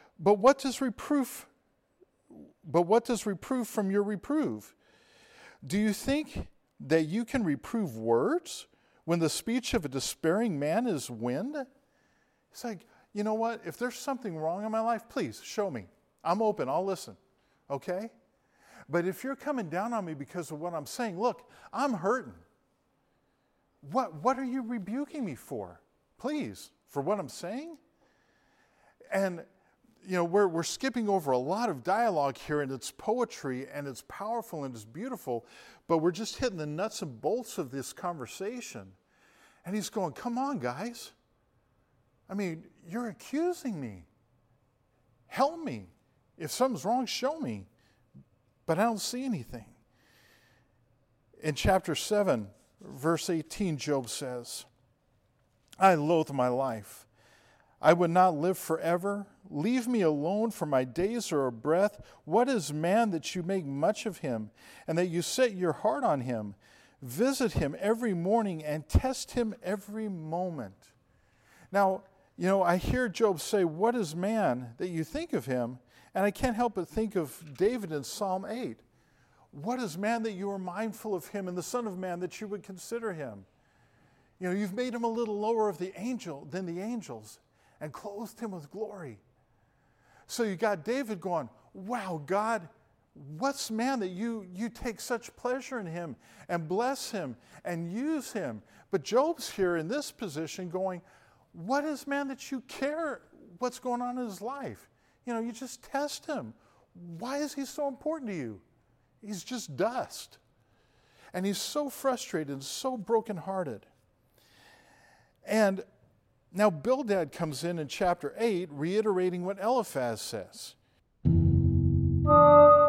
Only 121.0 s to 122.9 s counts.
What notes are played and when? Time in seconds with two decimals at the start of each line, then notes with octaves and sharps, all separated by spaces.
121.25 F#1 E2
122.28 D4 D#6